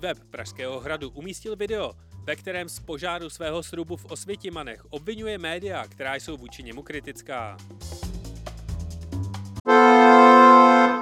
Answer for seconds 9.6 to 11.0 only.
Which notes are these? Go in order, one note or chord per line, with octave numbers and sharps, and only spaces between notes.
B3 F4 A4 C5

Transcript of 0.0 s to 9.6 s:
web Pražského hradu umístil video, ve kterém z požáru svého srubu v Osvětimanech obvinuje média, která jsou vůči němu kritická.